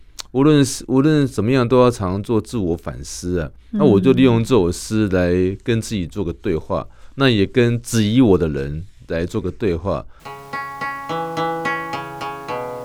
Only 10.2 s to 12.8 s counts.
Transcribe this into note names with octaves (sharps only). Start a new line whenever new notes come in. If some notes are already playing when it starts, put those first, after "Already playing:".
C#3
C#4
C#4
E3
E3
C#4
C#3
C#3
B2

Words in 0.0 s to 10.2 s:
无论是无论怎么样，都要常常做自我反思啊。那我就利用这首诗来跟自己做个对话，那也跟质疑我的人来做个对话。